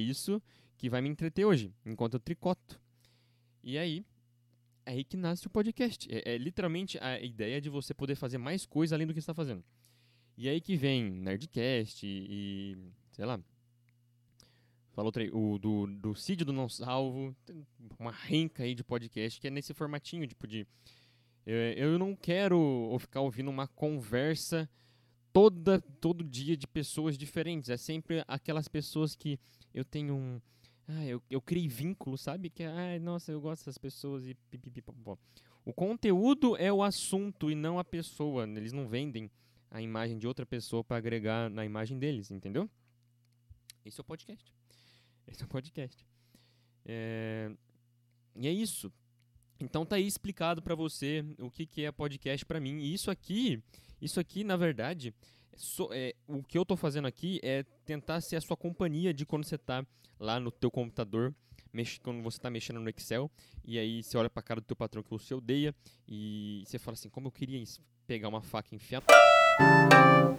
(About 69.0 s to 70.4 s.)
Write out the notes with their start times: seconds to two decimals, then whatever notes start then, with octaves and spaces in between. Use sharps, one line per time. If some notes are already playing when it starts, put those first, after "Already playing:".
69.09 D5 E5 F5
69.59 C#3 E3 G3 A5
69.91 C4 D5